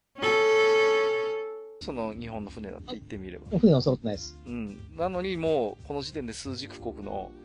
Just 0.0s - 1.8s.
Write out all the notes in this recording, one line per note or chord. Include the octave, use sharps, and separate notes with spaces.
C#4 A4